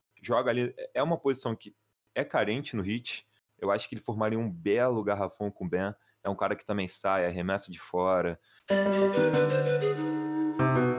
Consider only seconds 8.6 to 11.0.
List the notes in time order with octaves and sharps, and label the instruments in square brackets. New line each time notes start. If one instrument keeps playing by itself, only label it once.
[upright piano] G3 [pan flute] D5
[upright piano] G3
[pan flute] G4
[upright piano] G3
[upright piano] D#3 [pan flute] B4
[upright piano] D3 [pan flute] B4
[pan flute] C5
B4
G#4
D#4
[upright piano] C3
B2